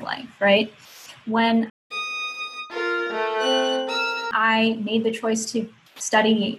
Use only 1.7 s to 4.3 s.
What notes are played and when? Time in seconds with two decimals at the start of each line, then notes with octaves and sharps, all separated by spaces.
1.91 D#6
2.71 F4 A#4
3.11 A3
3.40 C4 F#6
3.88 A#4 E6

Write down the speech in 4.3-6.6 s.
i made the choice to study